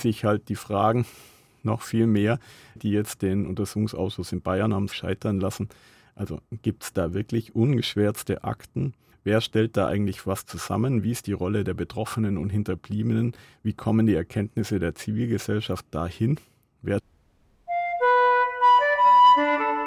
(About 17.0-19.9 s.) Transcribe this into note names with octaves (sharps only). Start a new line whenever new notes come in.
F5
B4
B5
D5
B5
D4
A4